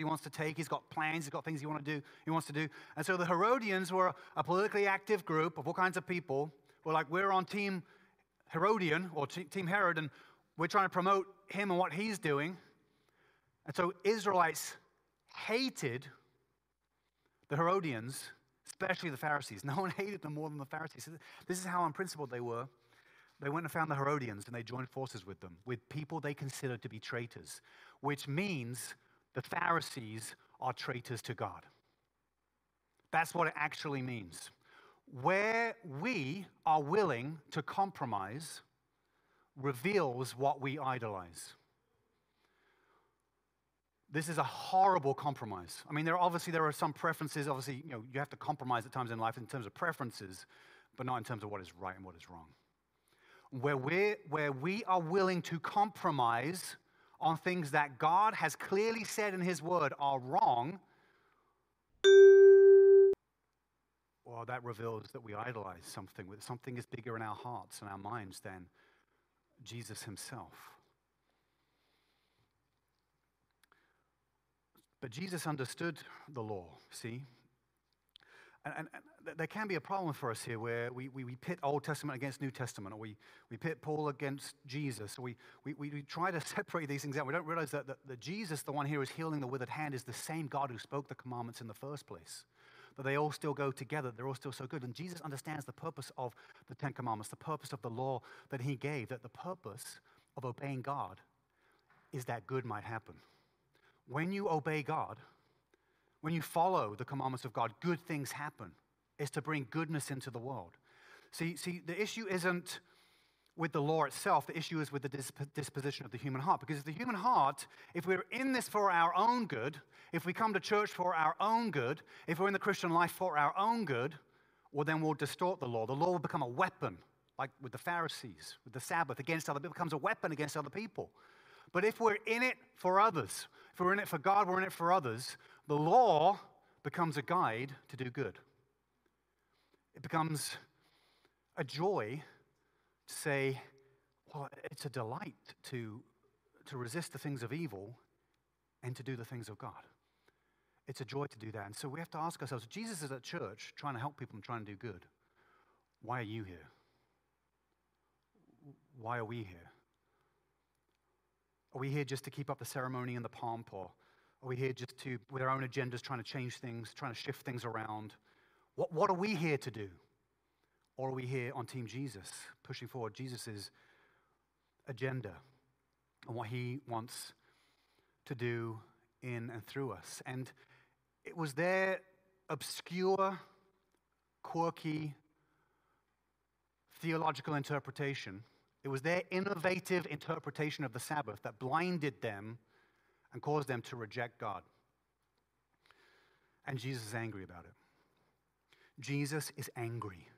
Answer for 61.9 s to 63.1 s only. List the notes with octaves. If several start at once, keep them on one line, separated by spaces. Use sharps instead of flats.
G4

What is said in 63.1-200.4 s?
well, that reveals that we idolize something. Something is bigger in our hearts and our minds than Jesus Himself. But Jesus understood the law, see? And, and, and, there can be a problem for us here where we, we, we, pit Old Testament against New Testament, or we, we pit Paul against Jesus, or we, we, we try to separate these things out. We don't realize that, that, that Jesus, the one here who's healing the withered hand, is the same God who spoke the commandments in the first place. That they all still go together, they're all still so good. And Jesus understands the purpose of the Ten Commandments, the purpose of the law that he gave, that the purpose of obeying God is that good might happen when you obey God, when you follow the commandments of God, good things happen. Is to bring goodness into the world. See, see, the issue isn't with the law itself, the issue is with the disposition of the human heart. Because the human heart, if we're in this for our own good, if we come to church for our own good, if we're in the Christian life for our own good, well, then we'll distort the law. The law will become a weapon, like with the Pharisees, with the Sabbath, against other people, it becomes a weapon against other people. But if we're in it for others, if we're in it for God, we're in it for others, the law becomes a guide to do good. It becomes a joy to say, well, it's a delight to, to resist the things of evil and to do the things of God. It's a joy to do that. And so we have to ask ourselves Jesus is at church trying to help people and trying to do good. Why are you here? Why are we here? Are we here just to keep up the ceremony and the pomp, or are we here just to, with our own agendas, trying to change things, trying to shift things around? What, what are we here to do? Or are we here on Team Jesus, pushing forward Jesus' agenda and what he wants to do in and through us? And it was their obscure, quirky, theological interpretation it was their innovative interpretation of the Sabbath that blinded them and caused them to reject God. And Jesus is angry about it. Jesus is angry